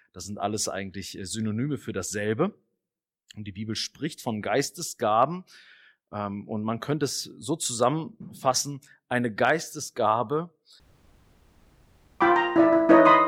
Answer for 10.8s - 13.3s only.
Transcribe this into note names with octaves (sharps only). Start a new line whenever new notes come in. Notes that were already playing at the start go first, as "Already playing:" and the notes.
F4 G5 B5 D6
A#5
E4 D5 E5
E4
D#4 E4 B4 C#5 D#5
D#5 B5 C6 D#6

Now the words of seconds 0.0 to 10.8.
Das sind alles eigentlich äh, Synonyme für dasselbe. Und die Bibel spricht von Geistesgaben. Ähm, und man könnte es so zusammenfassen, eine Geistesgabe